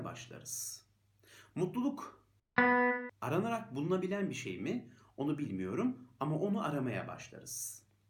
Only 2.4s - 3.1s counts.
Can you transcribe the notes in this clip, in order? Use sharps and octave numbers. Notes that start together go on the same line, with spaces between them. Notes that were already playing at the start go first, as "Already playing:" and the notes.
B3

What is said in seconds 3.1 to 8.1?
aranarak bulunabilen bir şey mi? Onu bilmiyorum ama onu aramaya başlarız.